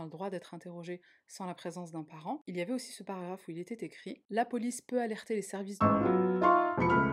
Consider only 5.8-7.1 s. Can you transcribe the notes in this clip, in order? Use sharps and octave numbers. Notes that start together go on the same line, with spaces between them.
A1 G#2 C#6 E6
F#3 B3 F4
D#4 F4 E5 F5 C6 C#6
E1 F3 B5 C#7
C#2 A3 B5 F6